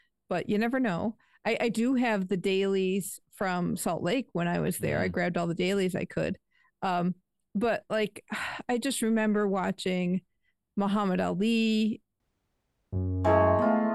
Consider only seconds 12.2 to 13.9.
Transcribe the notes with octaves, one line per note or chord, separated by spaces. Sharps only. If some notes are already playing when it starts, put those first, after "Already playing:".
F#2
E3 G#3 A3
A3 B3 F4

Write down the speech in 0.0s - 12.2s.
but you never know i i do have the dailies from salt lake when i was there. I grabbed all the dailies i could. Um but like i just remember watching muhammad ali